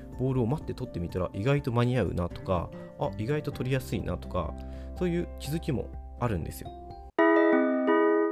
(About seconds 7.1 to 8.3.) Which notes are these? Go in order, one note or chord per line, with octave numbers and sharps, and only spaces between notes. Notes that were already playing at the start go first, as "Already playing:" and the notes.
E4 G#4 E5
D#5
C4
E4 G#4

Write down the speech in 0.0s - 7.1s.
ボールを待って取ってみたら意外と間に合うなとかあ意外と取りやすいなとかそういう気づきもあるんですよ。